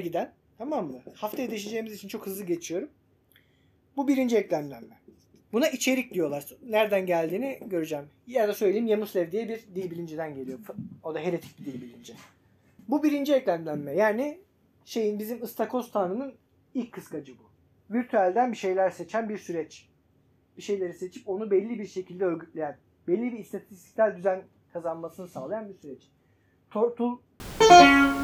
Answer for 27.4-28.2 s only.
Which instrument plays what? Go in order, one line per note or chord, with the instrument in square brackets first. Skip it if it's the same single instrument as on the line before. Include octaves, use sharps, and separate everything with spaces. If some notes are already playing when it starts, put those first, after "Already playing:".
[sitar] A4
F4
C#4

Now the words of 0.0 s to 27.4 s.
giden. Tamam mı? Haftaya değişeceğimiz için çok hızlı geçiyorum. Bu birinci eklemlenme. Buna içerik diyorlar. Nereden geldiğini göreceğim. Ya da söyleyeyim Yamuslev diye bir dil bilinciden geliyor. O da heretik bir dil bilinci. Bu birinci eklemlenme. Yani şeyin bizim ıstakoz tanrının ilk kıskacı bu. Virtüelden bir şeyler seçen bir süreç. Bir şeyleri seçip onu belli bir şekilde örgütleyen, belli bir istatistiksel düzen kazanmasını sağlayan bir süreç. Tortul